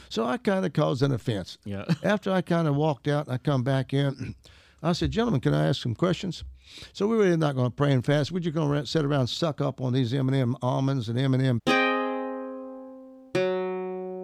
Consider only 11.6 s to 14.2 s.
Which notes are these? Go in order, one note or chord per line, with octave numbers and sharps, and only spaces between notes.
C4 G#4 D#5 G5
F#3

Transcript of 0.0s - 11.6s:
So I kind of caused an offense. Yeah. After I kind of walked out and I come back in, I said, gentlemen, can I ask some questions? So we were not going to pray and fast. We're just going to sit around and suck up on these M&M almonds and M&M